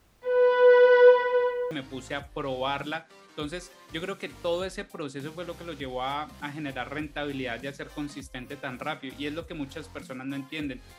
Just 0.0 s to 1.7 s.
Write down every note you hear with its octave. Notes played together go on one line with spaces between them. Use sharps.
B4